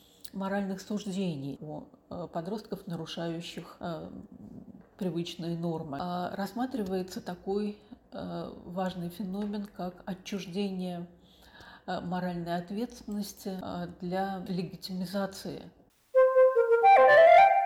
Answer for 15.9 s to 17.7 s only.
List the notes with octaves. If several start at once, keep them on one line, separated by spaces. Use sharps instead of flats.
C5
C5
A#4
A#4
G5
C5
D5
E5
F5
G5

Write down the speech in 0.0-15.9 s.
моральных суждений э, подростков, нарушающих э, привычные нормы. А рассматривается такой важный феномен, как отчуждение моральной ответственности для легитимизации